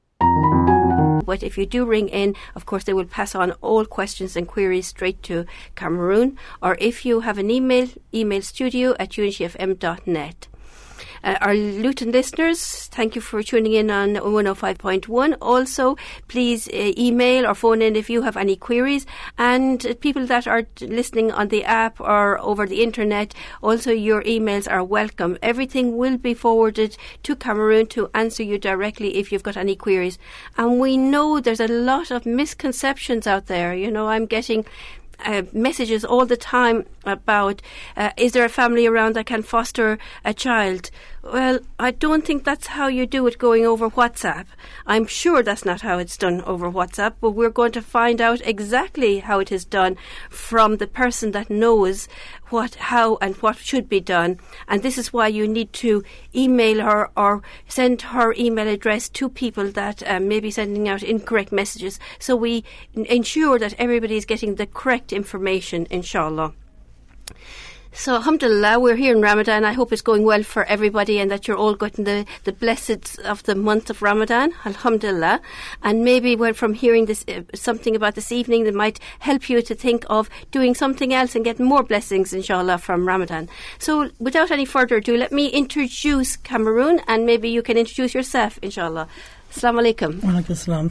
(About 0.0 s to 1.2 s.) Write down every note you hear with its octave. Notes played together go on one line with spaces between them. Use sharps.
F2 A#5
D#3
B5
F2
F#3 G#5
F2
F#5
D#3